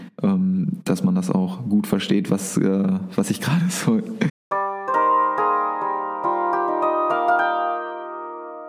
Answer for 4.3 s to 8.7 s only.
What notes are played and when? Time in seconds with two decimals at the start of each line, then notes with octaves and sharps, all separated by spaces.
4.51 G3 D5
4.88 C5
4.94 D#4 A#4
5.38 A#3 G#4
5.81 G3
6.23 G3 F4
6.53 G4
6.68 D#4
6.82 D#5
7.10 A#3 F5
7.28 F5
7.39 G5